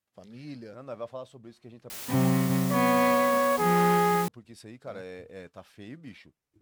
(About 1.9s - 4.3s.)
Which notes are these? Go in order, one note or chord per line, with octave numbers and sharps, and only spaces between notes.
C3 F#3
B3 C#5
F3 G#4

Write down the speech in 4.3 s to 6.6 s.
Porque isso aí, cara, é, é- tá feio, bicho.